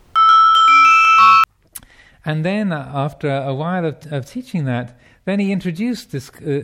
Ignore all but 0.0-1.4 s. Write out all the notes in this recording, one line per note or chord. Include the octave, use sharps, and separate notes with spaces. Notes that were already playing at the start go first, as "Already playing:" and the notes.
E6
F6
G7
D7
E7
E6
C#6